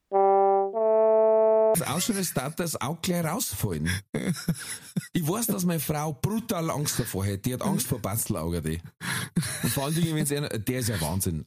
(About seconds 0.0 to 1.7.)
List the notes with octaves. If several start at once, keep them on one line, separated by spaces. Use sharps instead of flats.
G3
A3